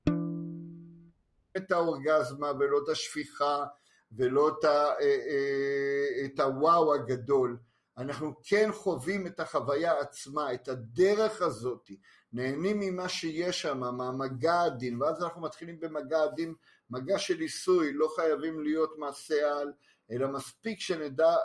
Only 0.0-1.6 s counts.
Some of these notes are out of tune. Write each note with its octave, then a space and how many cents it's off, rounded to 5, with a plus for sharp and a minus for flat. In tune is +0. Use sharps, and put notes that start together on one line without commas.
E3 +40 D4 +0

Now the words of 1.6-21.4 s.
את האורגזמה ולא את השפיכה ולא את, ה, אה, אה, את הוואו הגדול, אנחנו כן חווים את החוויה עצמה, את הדרך הזאת, נהנים ממה שיש שם, מהמגע הדין, ואז אנחנו מתחילים במגע הדין, מגע של עיסוי, לא חייבים להיות מעשה על, אלא מספיק שנדע